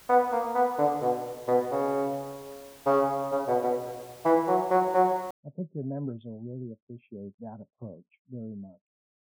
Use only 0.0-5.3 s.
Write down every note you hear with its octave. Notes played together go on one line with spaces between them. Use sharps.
B3
A#3
B3
D3
B2
B2
C#3
C#3
C#3
B2
B2
E3
F#3
F#3
F#3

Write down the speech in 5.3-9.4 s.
I think your members will really appreciate that approach very much.